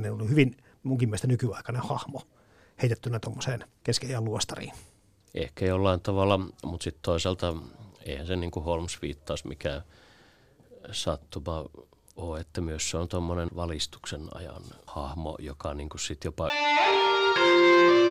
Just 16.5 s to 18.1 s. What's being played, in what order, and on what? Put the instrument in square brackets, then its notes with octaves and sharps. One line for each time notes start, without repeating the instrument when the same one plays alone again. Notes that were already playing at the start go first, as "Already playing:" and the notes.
Already playing: [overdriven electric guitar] D4
[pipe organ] G4 [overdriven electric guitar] A#4
[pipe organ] F4 [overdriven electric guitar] C5
[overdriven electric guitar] D5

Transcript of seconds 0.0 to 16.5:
hän on hyvin munkin mielestä nykyaikainen hahmo. heitettynä tuommoiseen keskiajan luostariin. Ehkä jollain tavalla, mutta sitten toisaalta eihän se niin kuin Holmes viittaus mikä sattuma ole, että myös se on tuommoinen valistuksen ajan hahmo, joka niin kuin sit jopa